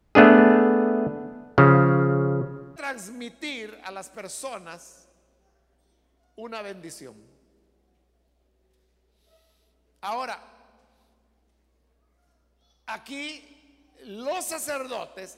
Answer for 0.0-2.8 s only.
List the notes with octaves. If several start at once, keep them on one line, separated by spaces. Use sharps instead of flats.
A3 B3 D4 G#4
C#3 F3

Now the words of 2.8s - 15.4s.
transmitir a las personas una bendición. Ahora, Aquí los sacerdotes,